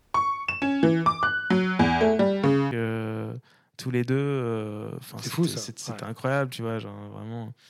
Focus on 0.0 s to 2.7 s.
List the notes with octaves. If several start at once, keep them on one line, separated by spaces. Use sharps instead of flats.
C#6
E7
C#4
E3
D6
F#6
F#3
E2
A3
G3
C#3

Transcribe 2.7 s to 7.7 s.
euh, tous les deux, euh, C'est fou, ça. c'était Ouais. incroyable, tu vois, genre vraiment.